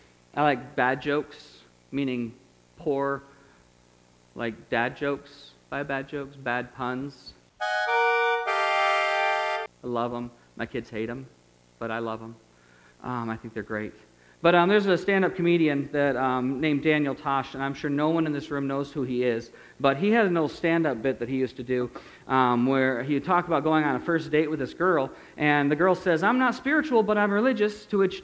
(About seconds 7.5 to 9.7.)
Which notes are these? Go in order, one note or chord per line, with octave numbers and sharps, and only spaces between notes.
D#5 F#5 G#5
A#4 F#5 D6
G4 A4 D#5 F5 G5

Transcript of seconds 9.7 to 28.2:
I love them. My kids hate them but I love them. Um, I think they're great. But um, there's a stand up comedian that, um, named Daniel Tosh, and I'm sure no one in this room knows who he is. But he had an old stand up bit that he used to do um, where he would talk about going on a first date with this girl, and the girl says, I'm not spiritual, but I'm religious. To which